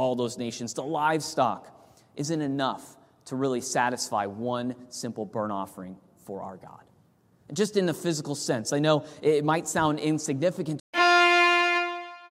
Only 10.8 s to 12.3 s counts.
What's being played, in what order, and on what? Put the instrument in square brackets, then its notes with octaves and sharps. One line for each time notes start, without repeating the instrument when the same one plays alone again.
[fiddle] F4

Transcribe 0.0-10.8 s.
all those nations, the livestock, isn't enough to really satisfy one simple burnt offering for our God. Just in the physical sense. I know it might sound insignificant